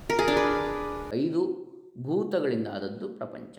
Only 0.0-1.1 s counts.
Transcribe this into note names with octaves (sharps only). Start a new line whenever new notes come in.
A#4
G#4
D4
B4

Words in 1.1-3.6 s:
ಐದು ಭೂತಗಳಿಂದ ಆದದ್ದು ಪ್ರಪಂಚ,